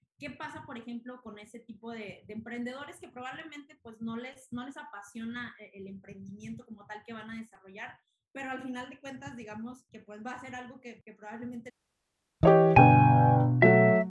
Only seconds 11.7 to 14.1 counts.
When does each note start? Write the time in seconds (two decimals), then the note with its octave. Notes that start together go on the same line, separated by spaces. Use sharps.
12.43 E3 G4 C#5 D#5
12.76 G1 B2 G5 G#5
13.62 F#3 A3 F#4 E5